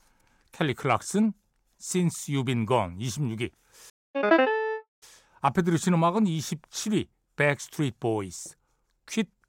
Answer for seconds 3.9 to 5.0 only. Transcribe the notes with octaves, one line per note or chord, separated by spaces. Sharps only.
C#4
G#3
E4
C4
A4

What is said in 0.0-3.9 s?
켈리 클락슨 Since You've Been Gone 26위.